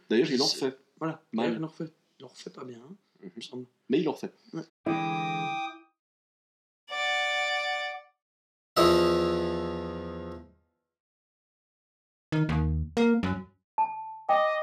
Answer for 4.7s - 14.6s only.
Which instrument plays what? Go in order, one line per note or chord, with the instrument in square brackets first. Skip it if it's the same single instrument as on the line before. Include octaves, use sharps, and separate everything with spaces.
[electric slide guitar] D3 E3 G#3 [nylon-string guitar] E4 [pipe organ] G5 D6 D#6
[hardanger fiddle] D5 F#5
[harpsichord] E2 E3 F3 F4 D#5 E5
[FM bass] D#3
D#2
A#3
F#2
[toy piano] A5
[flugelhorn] D#5 [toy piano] G5 [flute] D6